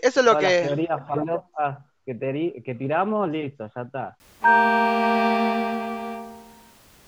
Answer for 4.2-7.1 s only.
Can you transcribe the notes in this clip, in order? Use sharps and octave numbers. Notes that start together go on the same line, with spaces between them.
A3 A#3 G4 A#5 G6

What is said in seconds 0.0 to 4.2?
Eso es lo Todas las que... teorías que, que tiramos, listo, ya está.